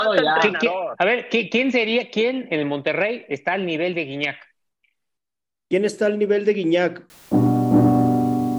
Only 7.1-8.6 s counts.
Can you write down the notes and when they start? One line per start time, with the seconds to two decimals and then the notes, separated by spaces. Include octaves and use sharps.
7.31 B2 G3 D4 F#4
7.71 B2 G3 D4 F#4